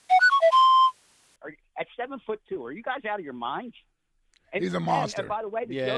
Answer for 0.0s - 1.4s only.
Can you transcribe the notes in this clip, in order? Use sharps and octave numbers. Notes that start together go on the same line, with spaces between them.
F#5
F#6
C#6
E5
C6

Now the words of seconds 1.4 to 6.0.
Are, at seven foot two, are you guys out of your minds? And, He's a and- monster. And, by the way, the Yeah.